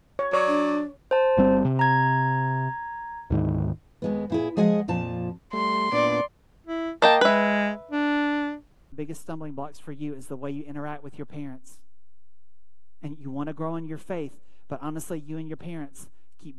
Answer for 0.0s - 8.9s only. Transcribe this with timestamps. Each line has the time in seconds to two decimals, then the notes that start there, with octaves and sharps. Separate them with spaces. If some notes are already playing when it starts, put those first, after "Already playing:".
0.19 C#5
0.33 F#3 C#5 D5
0.47 D4
1.11 C5 A5
1.37 G1 G3 C4
1.65 C3
1.79 A#5 G#6
3.30 D2 G#2 D#3
4.02 D#2 G#3 B3
4.30 A#2 E4 G#4
4.57 F3 G#3 G#4 D#5 F#5 G#5
4.88 F2 A#2 F3 A5
5.53 G3 A3 C6
5.92 A#2 B3 D4 D5
6.67 E4
7.02 A#3 D#5 G5 A5
7.21 G#3 B4 E5
7.91 D4